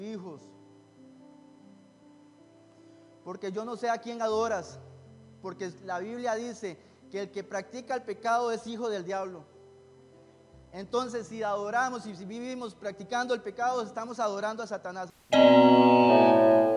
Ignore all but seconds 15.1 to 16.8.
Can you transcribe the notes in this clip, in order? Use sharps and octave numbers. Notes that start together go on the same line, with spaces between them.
B2 C4 D5 D#5 G#5 A#5
A2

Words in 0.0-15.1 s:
hijos. Porque yo no sé a quién adoras, porque la Biblia dice que el que practica el pecado es hijo del diablo. Entonces, si adoramos y si vivimos practicando el pecado, estamos adorando a Satanás.